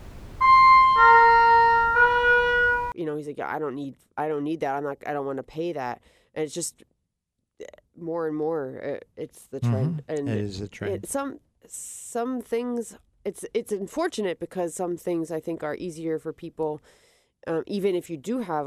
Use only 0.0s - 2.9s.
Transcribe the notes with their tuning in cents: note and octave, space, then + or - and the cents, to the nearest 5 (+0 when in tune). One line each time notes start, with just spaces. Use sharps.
C6 +5
A#4 -10
B4 -35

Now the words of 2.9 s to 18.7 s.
You know, he's like, yeah, I don't need, I don't need that. I'm not, I don't want to pay that. And it's just uh, more and more, uh, it's the trend. Mhm. And It is a trend. it- some some things, it's it's unfortunate because some things I think are easier for people um, even if you do have